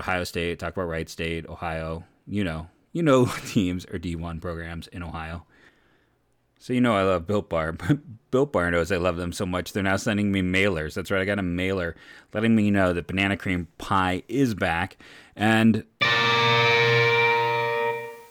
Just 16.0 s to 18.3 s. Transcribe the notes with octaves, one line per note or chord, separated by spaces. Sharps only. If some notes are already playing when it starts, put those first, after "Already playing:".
A#4 D5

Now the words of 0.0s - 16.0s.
Ohio State, talk about Wright State, Ohio. You know, you know teams or D1 programs in Ohio. So you know I love Built Bar. Built Bar knows I love them so much. They're now sending me mailers. That's right, I got a mailer letting me know that banana cream pie is back. And